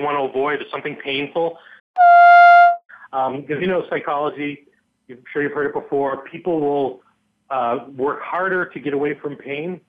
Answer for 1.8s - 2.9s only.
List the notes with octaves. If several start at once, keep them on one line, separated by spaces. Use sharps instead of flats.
F5